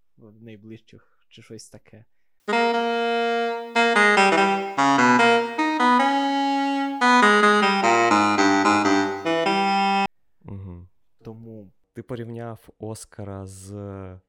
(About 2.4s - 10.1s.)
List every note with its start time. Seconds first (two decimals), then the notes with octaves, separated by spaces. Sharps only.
2.48 G#3
2.53 A#3
2.73 A#3
3.76 A#3
3.95 G#3
4.17 G3
4.32 E3
4.37 G3
4.78 C#3
4.98 B2
5.19 A#3
5.58 D#4
5.80 B3
5.99 C#4
7.01 B3
7.22 G#3
7.43 G#3
7.62 G3
7.83 A#2
8.11 G#2
8.38 G2
8.65 G#2
8.85 G2
9.26 E3
9.46 G3